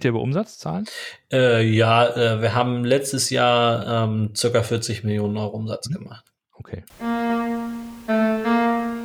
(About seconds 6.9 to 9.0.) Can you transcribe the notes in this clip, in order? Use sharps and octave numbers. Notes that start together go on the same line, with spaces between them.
A#3
A3
A#3